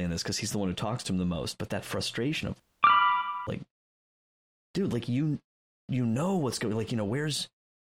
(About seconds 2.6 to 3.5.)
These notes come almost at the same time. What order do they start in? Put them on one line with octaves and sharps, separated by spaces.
D6 F6 B5